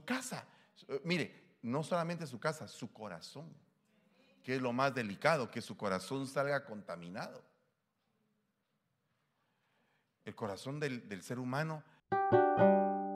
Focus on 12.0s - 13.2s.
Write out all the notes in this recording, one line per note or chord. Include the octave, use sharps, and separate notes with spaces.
G4
D4 F#4 G4
G3 D4 D#5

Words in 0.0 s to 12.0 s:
casa. Eh, mire, no solamente su casa, su corazón, que es lo más delicado, que su corazón salga contaminado. El corazón del, del ser humano